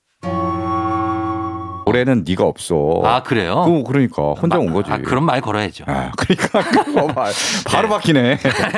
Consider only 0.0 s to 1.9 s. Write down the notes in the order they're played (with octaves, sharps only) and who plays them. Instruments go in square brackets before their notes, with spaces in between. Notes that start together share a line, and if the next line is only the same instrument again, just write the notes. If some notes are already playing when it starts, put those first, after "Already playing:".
[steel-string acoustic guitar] F#2 F3 [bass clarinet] A2 [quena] C#6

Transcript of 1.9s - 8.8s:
올해는 네가 없어. 아, 그래요? 그 그러니까 혼자 온 거지. 아, 그런 말 걸어야죠. 아, 그러니까 그거 봐. 바로 바뀌네.